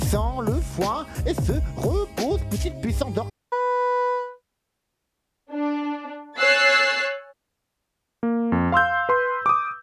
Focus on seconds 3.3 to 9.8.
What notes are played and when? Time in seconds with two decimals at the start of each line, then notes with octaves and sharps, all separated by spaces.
3.52 B4
5.51 D4
6.37 C#5 G#5 E6 F#6 A6 C7
8.23 A#3
8.52 F2
8.72 F5 C6 E6 G6
9.09 B4 C6
9.46 D6 D#6